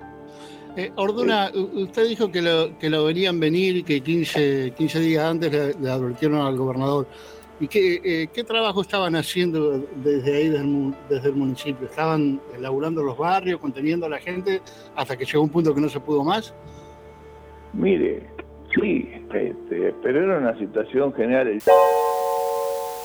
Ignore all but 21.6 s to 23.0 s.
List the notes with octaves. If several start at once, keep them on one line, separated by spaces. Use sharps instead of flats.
A#4 C#5 F#5 A5 C6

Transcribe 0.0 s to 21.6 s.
Eh, Orduna, usted dijo que lo, que lo verían venir, que 15, 15 días antes le, advirtieron al gobernador. ¿Y qué, eh, qué trabajo estaban haciendo desde ahí, desde el, municipio? ¿Estaban elaborando los barrios, conteniendo a la gente hasta que llegó un punto que no se pudo más? Mire, Sí, este, pero era una situación general.